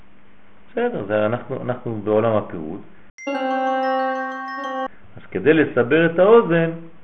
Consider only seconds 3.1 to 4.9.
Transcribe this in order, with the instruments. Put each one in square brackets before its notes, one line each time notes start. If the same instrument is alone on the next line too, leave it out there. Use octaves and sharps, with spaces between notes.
[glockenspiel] C7
[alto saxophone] C#4
[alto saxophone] C4 [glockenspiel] G6
[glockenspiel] C#6
C#6
A#6
G6
C#6
C#6
A#6
[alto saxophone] C#4
[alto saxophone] C4 [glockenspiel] C#6